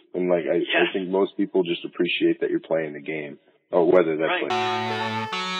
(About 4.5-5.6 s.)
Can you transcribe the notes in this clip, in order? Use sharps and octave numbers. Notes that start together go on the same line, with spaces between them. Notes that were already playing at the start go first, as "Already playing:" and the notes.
Already playing: A2 F#4
A4
F#3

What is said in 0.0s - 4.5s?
And like I, Yeah. I think most people just appreciate that you're playing the game, or whether that's Right.